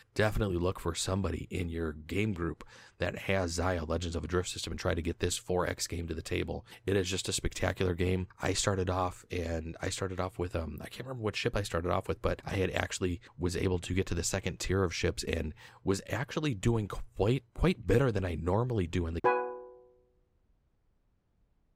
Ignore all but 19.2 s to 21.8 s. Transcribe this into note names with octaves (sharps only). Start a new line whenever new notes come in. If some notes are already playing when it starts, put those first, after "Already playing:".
F#4 B4 G#5